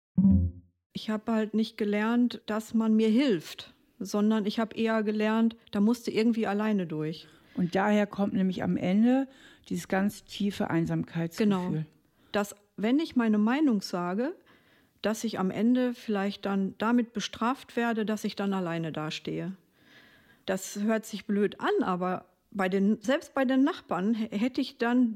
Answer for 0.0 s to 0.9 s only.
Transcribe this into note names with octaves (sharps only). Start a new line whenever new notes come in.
F#3
G3
F2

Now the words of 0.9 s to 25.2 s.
Ich habe halt nicht gelernt, dass man mir hilft, sondern ich habe eher gelernt, da musste irgendwie alleine durch. Und daher kommt nämlich am Ende dieses ganz tiefe Einsamkeitsgefühl. Genau. Dass, wenn ich meine Meinung sage, dass ich am Ende vielleicht dann damit bestraft werde, dass ich dann alleine dastehe. Das hört sich blöd an, aber bei den, selbst bei den Nachbarn hätte ich dann